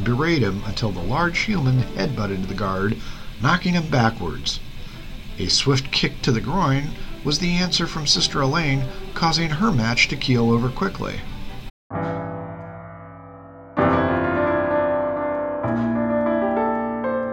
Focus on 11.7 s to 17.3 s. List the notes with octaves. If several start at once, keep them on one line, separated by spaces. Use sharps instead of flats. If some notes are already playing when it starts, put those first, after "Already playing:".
A1 G2 E3
G1 F2 C3 E3 D4
E4
F4
F4
D4
E4
D4
D4
A#1 A#2 E4
E4
D4
D4
E4
G4
A4
C5